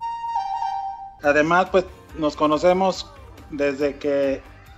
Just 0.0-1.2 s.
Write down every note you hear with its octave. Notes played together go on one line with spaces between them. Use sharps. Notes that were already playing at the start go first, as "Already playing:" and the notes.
A#5
A#5
G5
A#5
G5